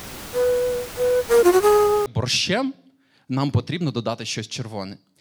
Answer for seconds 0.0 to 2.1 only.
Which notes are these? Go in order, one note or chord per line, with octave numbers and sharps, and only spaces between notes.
B4
B4
A#4
F4
F#4
G#4